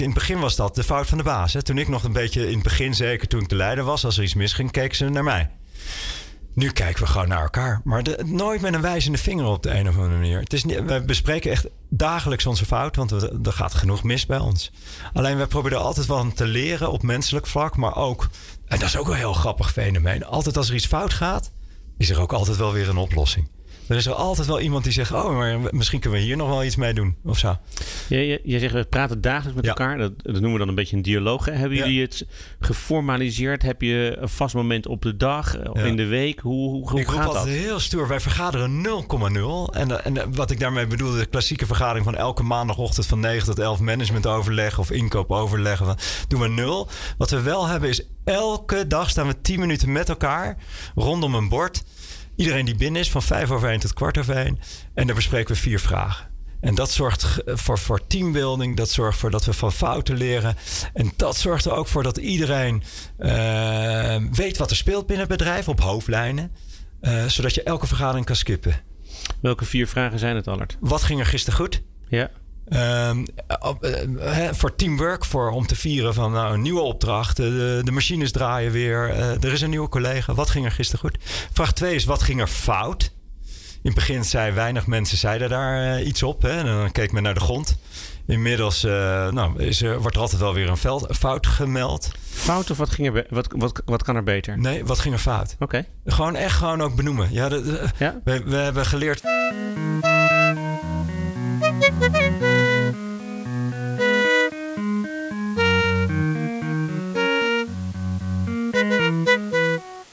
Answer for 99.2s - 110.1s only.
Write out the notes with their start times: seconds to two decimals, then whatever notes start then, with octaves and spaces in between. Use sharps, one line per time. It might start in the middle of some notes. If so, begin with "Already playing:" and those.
99.24 B3 E5
99.51 G#3
99.76 D#3
100.03 D#3 E5
100.30 D#3
100.57 D#4
100.82 E2
101.09 F#3
101.36 B2
101.61 F#3 D#5
101.81 C#5
101.87 E2
102.00 B4
102.13 F#3 D#5
102.20 C#5
102.40 B2 B4
102.67 G#3
102.93 G#3
103.20 B3
103.45 B2
103.72 B3
103.98 G#3 B4
104.25 D#4
104.52 D#4
104.77 G#3
105.04 D#4
105.31 G#3
105.56 F#2 A#4
105.84 F#2
106.09 D#3
106.35 A#3
106.62 D#3
106.88 F#3
107.14 C#4 A#4
107.41 A#3
107.68 F#2
107.94 F#2
108.21 F#2
108.47 A#3
108.74 G#3 B4
108.90 B4
108.99 E3 A#4
109.26 G#3 B4
109.52 E3 B4
109.78 F#4